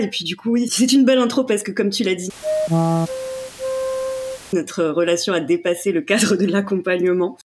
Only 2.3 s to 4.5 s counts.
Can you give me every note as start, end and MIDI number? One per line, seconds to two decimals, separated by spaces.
2.44 2.68 75
2.69 3.04 52
3.08 3.46 72
3.60 4.35 72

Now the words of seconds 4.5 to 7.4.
notre relation a dépassé le cadre de l'accompagnement.